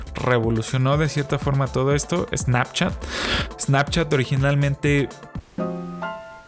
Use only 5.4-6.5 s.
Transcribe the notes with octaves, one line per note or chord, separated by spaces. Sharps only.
F3 C4 F#4 D#5 D#6
E5 A5 C6 F6